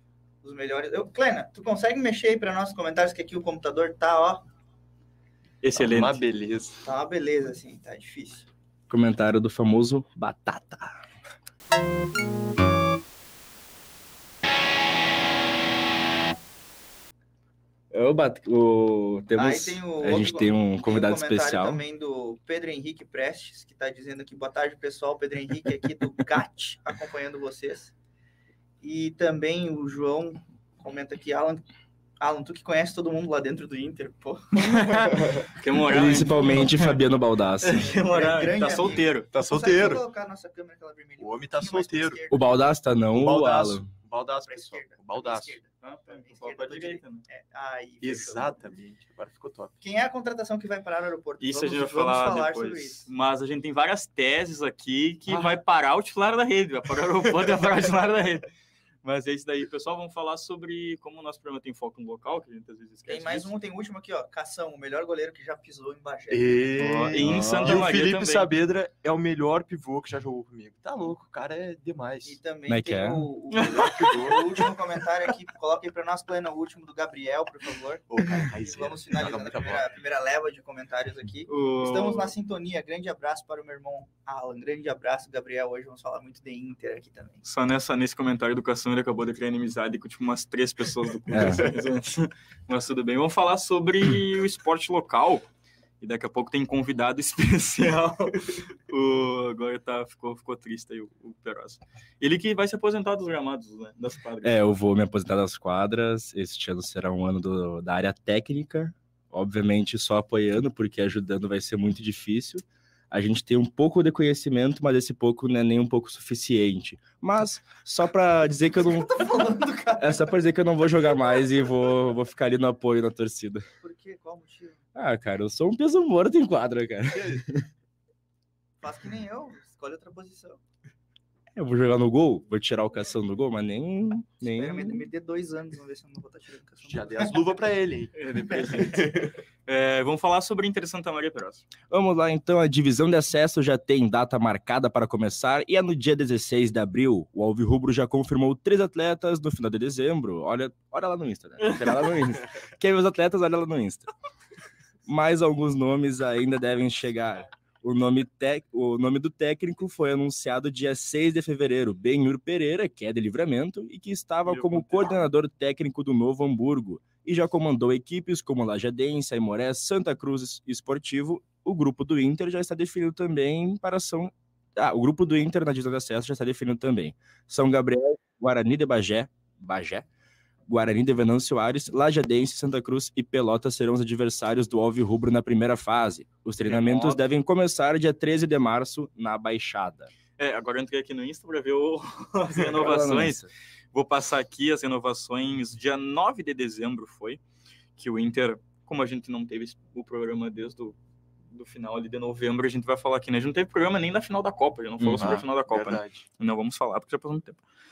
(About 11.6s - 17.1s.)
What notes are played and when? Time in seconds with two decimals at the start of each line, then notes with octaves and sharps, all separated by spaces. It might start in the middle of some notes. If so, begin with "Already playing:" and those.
11.72 D#2 F3 C5 E5 A#5 G#6
12.15 A#2 G#3 F6 C#7
12.58 F#2 E3 C#5 D6
14.44 E2 C#4